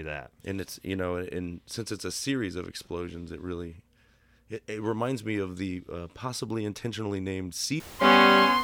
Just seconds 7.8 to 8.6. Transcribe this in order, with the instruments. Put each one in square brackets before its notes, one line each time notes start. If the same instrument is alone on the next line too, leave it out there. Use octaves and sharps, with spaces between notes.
[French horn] G3 [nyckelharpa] B3 [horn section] C#4 [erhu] C6